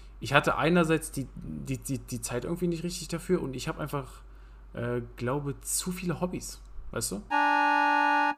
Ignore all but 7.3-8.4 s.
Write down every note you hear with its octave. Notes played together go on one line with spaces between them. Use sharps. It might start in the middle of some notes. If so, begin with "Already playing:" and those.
D4 G#5 A#5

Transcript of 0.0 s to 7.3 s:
ich hatte einerseits die, die, die, die Zeit irgendwie nicht richtig dafür und ich habe einfach, äh, glaube, zu viele Hobbys. Weißt du?